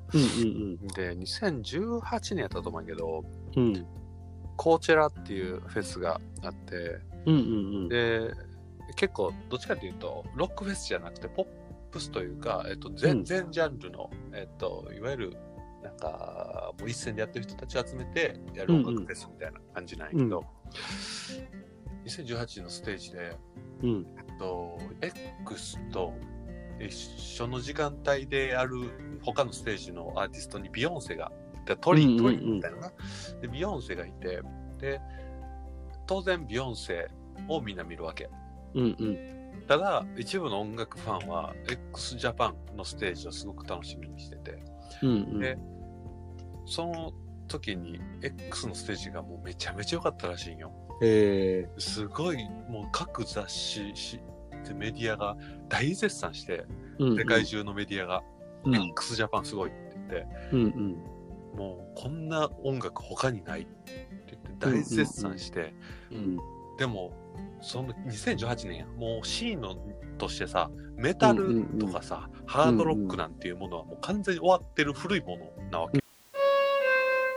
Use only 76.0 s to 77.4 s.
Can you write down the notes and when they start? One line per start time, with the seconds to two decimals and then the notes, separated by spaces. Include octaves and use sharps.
76.36 C#5
76.82 C5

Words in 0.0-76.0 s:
うんう んで、2018年やったと思うんやけど、うん。うん。コーチェラっていうフェスがあって、うんうんうん。で、結構、どっちかというと、ロックフェスじゃなくて、ポップスというか、えっと、全、うん全ジャンルの、えっと、いわゆる、なんか、もう一線でやってる人たちを集めてやる音楽フェスみたいな感じなんやけど、2018のステージで、うん。えっと、X と 一緒の時間帯でやる他のステージのアーティストにビヨンセが、でトリトリみたいなな、で、ビヨンセがいて、で、当然ビヨンセをみんな見るわけ。うんうん。ただ、一部の音楽ファンは x ジャパンのステージをすごく楽しみにしてて、うんうん。でその 時に X のステージがもうめちゃめちゃ良かったらしいんよ。えすごい、もう各雑誌しメディアが大絶賛して、ー。うん。世界中のメディアが、うん。x ジャパンすごいって言って、うんうん。もうこんな音楽他にないって言って大絶賛して、うん。でも、その2018年や、もうシーンの としてさ、メタルとかさ、ハードロックなんていうものはもう完全に終わってる古いものなわけ。